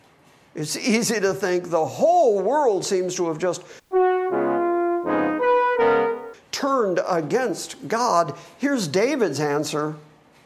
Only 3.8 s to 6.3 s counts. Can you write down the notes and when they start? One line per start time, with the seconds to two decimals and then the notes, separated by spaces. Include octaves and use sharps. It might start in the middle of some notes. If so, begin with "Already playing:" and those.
3.93 F#4
4.29 C#3 G#3 B3 F4
5.03 F2 C#3 G#3 B3 D#4
5.40 B4
5.77 C#3 G#3 B3 A#4